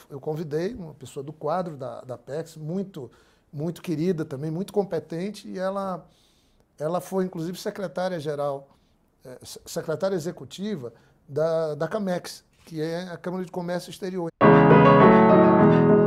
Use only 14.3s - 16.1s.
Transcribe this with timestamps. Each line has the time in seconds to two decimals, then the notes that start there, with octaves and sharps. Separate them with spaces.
14.41 E2 C#3 G#3 C#5
14.70 E2 C#3 G#3 B4
14.85 C#5
15.00 A2 F#3 A3 C#5
15.29 A2 F#3 A3 D#5
15.44 D#5
15.59 E2 B2 G#3
15.89 B2 G#3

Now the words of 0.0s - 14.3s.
Eu convidei uma pessoa do quadro da, da PEX, muito, muito querida também, muito competente, e ela, ela foi, inclusive, secretária-geral, é, secretária executiva da, da CAMEX, que é a Câmara de Comércio Exterior.